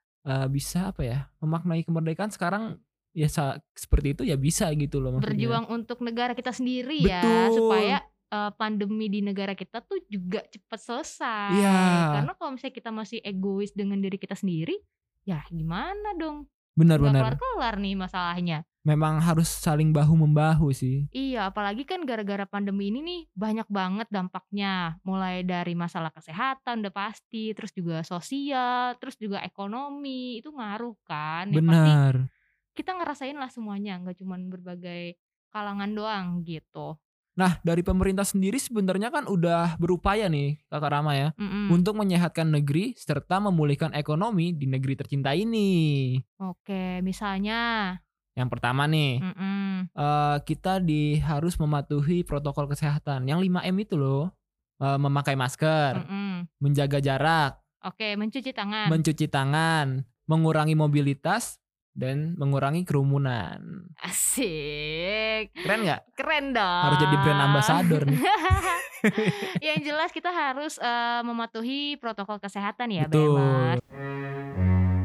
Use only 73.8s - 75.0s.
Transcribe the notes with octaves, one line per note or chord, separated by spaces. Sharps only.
C#3
F#2